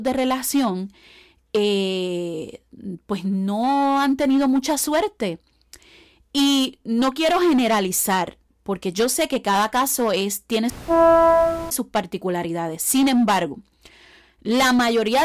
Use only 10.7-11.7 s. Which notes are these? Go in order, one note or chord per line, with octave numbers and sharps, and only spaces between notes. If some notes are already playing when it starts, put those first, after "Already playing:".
E4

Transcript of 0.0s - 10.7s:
de relación, eh, pues no han tenido mucha suerte. Y no quiero generalizar, porque yo sé que cada caso es, tiene